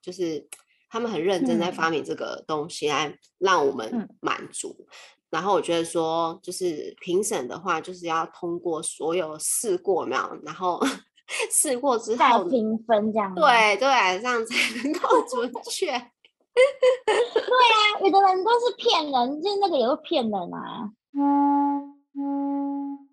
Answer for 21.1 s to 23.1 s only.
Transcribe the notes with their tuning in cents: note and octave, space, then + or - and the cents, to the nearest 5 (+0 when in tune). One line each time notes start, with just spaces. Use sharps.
C#4 +40
C#4 +15